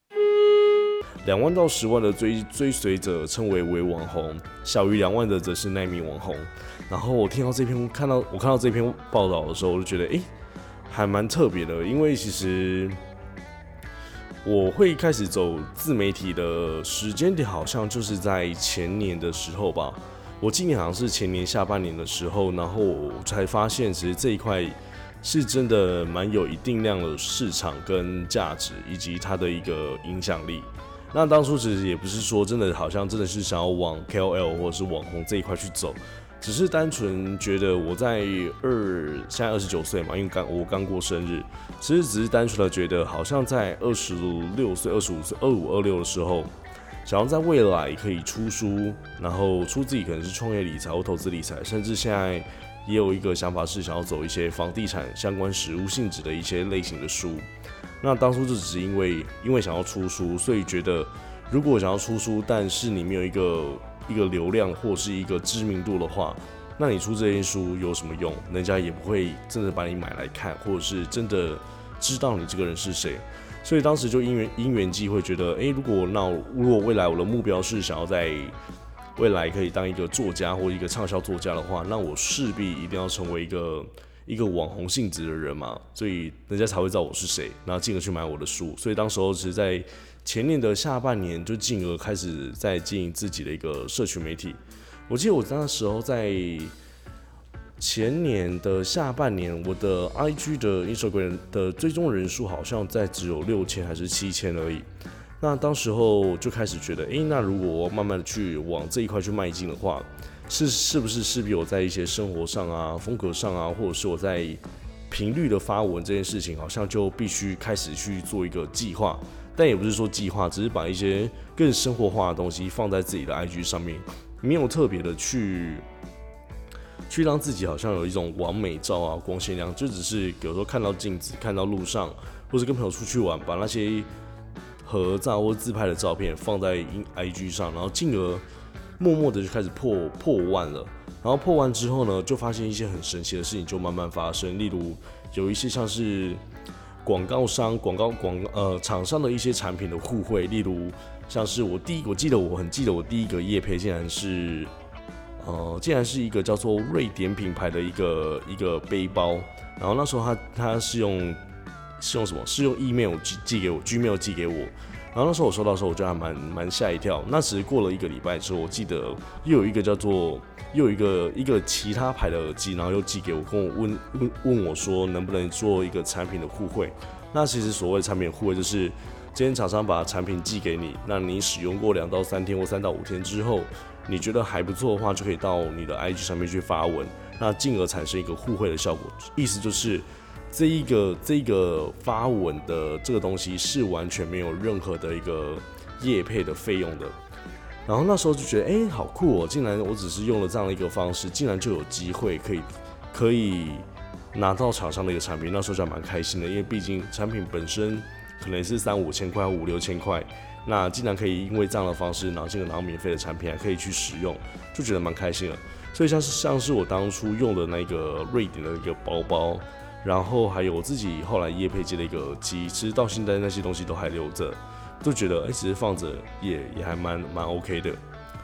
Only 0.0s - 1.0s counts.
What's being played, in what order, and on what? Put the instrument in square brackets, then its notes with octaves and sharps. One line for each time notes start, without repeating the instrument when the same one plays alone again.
[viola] G#4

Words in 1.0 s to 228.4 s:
两万到十万的追追随者称为伪网红，小于两万的则是耐米网红。然后我听到这篇，看到我看到这篇报道的时候，我就觉得，诶，还蛮特别的。因为其实我会开始走自媒体的时间点，好像就是在前年的时候吧。我今年好像是前年下半年的时候，然后才发现，其实这一块。是真的蛮有一定量的市场跟价值，以及它的一个影响力。那当初其实也不是说真的，好像真的是想要往 KOL 或者是网红这一块去走，只是单纯觉得我在二现在二十九岁嘛，因为刚我刚过生日，其实只是单纯的觉得，好像在二十六岁、二十五岁、二五、二六的时候，想要在未来可以出书，然后出自己可能是创业理财或投资理财，甚至现在。也有一个想法是想要走一些房地产相关实物性质的一些类型的书。那当初就只是因为因为想要出书，所以觉得如果想要出书，但是你没有一个一个流量或是一个知名度的话，那你出这些书有什么用？人家也不会真的把你买来看，或者是真的知道你这个人是谁。所以当时就因缘因缘机会，觉得诶，如果那如果未来我的目标是想要在未来可以当一个作家或一个畅销作家的话，那我势必一定要成为一个一个网红性质的人嘛，所以人家才会知道我是谁，然后进而去买我的书。所以当时候是在前年的下半年，就进而开始在经营自己的一个社群媒体。我记得我那时候在 前年的下半年，我的 IG 的 Instagram 的追踪人数好像在只有六千还是七千而已。那当时候就开始觉得，诶，那如果我慢慢的去往这一块去迈进的话，是是不是势必我在一些生活上啊、风格上啊，或者是我在频率的发文这件事情，好像就必须开始去做一个计划。但也不是说计划，只是把一些更生活化的东西放在自己的 IG 上面，没有特别的去去让自己好像有一种完美照啊、光鲜亮，就只是有时候看到镜子、看到路上，或者跟朋友出去玩，把那些。合照或自拍的照片放在 IG 上，然后进而 默默的就开始破破万了。然后破完之后呢，就发现一些很神奇的事情就慢慢发生。例如有一些像是广告商、广告广呃厂商的一些产品的互惠。例如像是我第一，我记得我很记得我第一个叶配竟然是呃竟然是一个叫做瑞典品牌的一个一个背包。然后那时候他他是用。是用什么？是用 email 寄寄给我，gmail 寄给我。然后那时候我收到的时候，我觉得还蛮蛮吓一跳。那只是过了一个礼拜之后，我记得又有一个叫做又有一个一个其他牌的耳机，然后又寄给我，跟我问问问我说能不能做一个产品的互惠。那其实所谓产品互惠，就是今天厂商把产品寄给你，那你使用过两到三天或三到五天之后，你觉得还不错的话，就可以到你的 IG 上面去发文，那进而产生一个互惠的效果。意思就是。这一个这一个发文的这个东西是完全没有任何的一个业配的费用的，然后那时候就觉得哎好酷哦，竟然我只是用了这样的一个方式，竟然就有机会可以可以拿到厂商的一个产品，那时候就蛮开心的，因为毕竟产品本身可能是三五千块五六千块，那竟然可以因为这样的方式拿这个拿免费的产品还可以去使用，就觉得蛮开心的。所以像是像是我当初用的那个瑞典的一个包包。然后还有我自己后来叶配接的一个耳机，其实到现在那些东西都还留着，都觉得哎，其实放着也也还蛮蛮 OK 的。